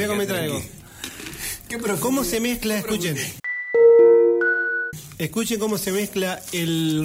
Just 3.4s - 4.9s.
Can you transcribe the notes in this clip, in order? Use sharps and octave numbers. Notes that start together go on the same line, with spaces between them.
B6
A#4
F4
F#6